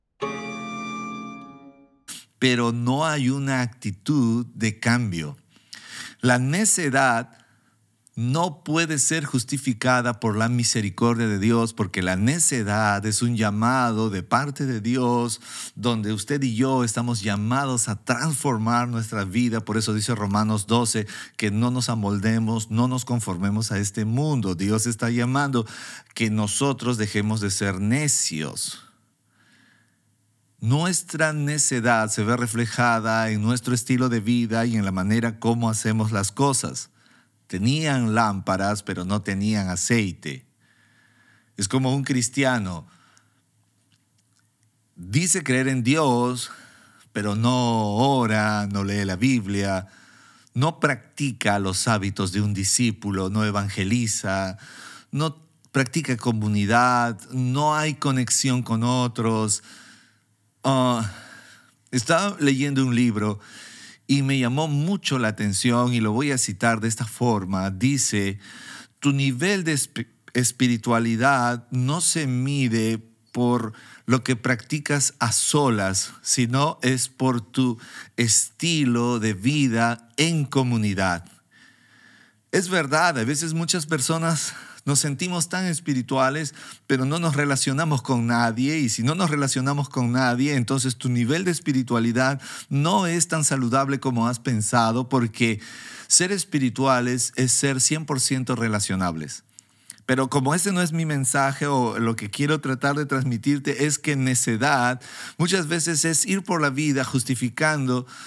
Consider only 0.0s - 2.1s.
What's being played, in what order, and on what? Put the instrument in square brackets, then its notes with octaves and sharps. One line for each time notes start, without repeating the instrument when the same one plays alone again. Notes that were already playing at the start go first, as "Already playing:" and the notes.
[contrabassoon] F1 [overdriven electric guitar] C#3 [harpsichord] G#4 C#5 C#6 [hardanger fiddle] D6